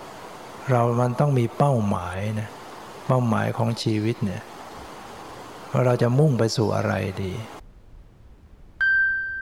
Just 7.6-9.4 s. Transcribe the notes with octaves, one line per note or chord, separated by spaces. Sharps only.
G6